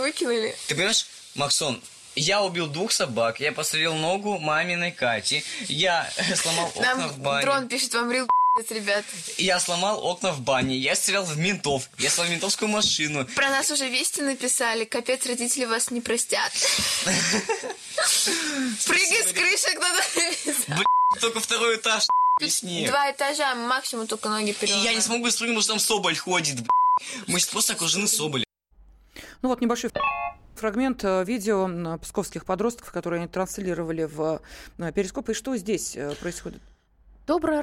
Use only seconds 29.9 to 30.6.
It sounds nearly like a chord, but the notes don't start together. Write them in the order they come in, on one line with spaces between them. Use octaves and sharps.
D5 C#6 A5 G#5 F5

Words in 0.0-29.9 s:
выкинули. Ты понимаешь, Максон, я убил двух собак, я пострелил ногу маминой Кати, я сломал окна Нам в бане. Дрон пишет, вам рил ребят. Я сломал окна в бане, я стрелял в ментов, я сломал ментовскую машину. Про нас уже вести написали, капец, родители вас не простят. Прыгай с крыши, кто-то только второй этаж, снег. Два этажа, максимум только ноги. И я не смогу спрыгнуть, потому что там Соболь ходит, Мы сейчас просто окружены Соболем. Ну вот небольшой